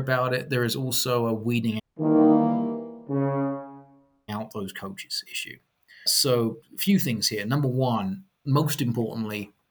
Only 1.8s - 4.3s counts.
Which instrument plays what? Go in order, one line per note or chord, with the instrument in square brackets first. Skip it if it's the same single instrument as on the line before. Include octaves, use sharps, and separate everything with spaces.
[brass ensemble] D#3 [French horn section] E3 G3 A#3
[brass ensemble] C#3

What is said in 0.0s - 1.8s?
about it. There is also a weeding